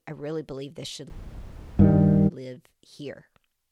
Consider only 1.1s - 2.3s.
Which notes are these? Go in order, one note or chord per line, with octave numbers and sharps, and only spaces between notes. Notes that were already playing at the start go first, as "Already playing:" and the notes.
G2 D#3 G3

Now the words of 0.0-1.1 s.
I really believe this should